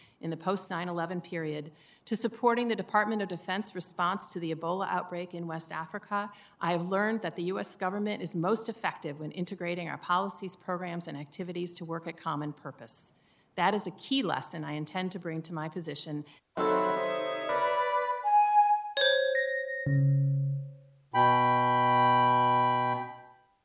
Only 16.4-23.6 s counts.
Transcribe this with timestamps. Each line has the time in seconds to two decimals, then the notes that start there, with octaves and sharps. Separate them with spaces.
16.57 C3 D#3 F#3 C4 A4 C#5 E5 B5
16.97 D#4 C5
17.49 A#4 B4 D5
18.24 G#5
18.97 C5 C#5
19.35 A#6
19.86 C#3
21.14 B2 G5 B5